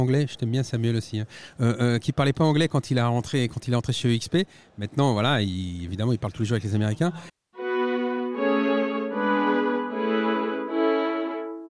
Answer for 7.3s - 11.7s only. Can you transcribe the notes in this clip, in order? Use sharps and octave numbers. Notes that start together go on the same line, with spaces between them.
B3 F#4 B4
A3 C#4 G#4 C#5
G#3 B3 D4 G#4 B4
A3 C#4 E4 G#4 B4
C#4 E4 A4